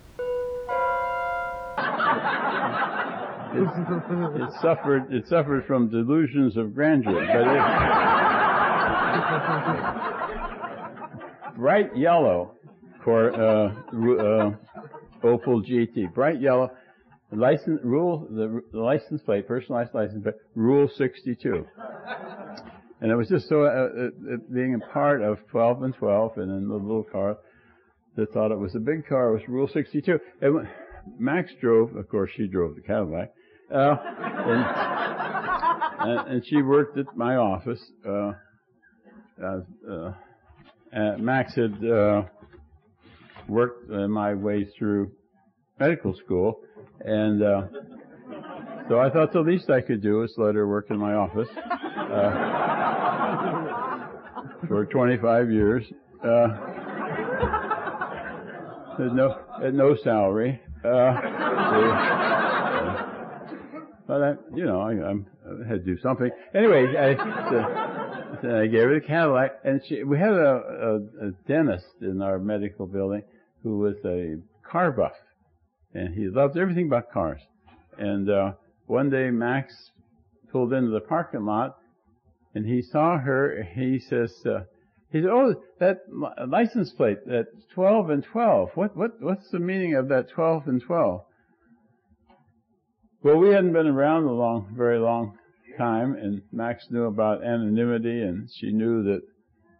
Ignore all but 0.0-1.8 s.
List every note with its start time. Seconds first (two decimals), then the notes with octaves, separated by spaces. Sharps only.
0.19 B4
0.69 C5 C#5 F5 B5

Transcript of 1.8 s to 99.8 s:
It, it, suffered it suffered from delusions of grandeur, but it, bright yellow for uh, uh, GT, bright yellow. License rule the, the license plate, personalized license plate, Rule 62. And it was just so, uh, uh, being a part of 12 and 12 and in the little car that thought it was a big car was Rule 62. And Max drove, of course she drove the Cadillac, uh, and, and, she worked at my office. Uh, uh, Max had uh, worked my way through medical school, and uh, so I thought the least I could do was let her work in my office uh, for 25 years. Uh, at no at no salary. Uh, but I, you know, I, I, had to do something. Anyway, I, so, so I gave her the Cadillac, and she, we had a, a, a dentist in our medical building who was a car buff, and he loved everything about cars. And uh, one day, Max pulled into the parking lot, and he saw her. He says, uh, he said, "Oh, that license plate, that 12 and 12. What what what's the meaning of that 12 and 12?" Well, we hadn't been around a long, very long time, and Max knew about anonymity, and she knew that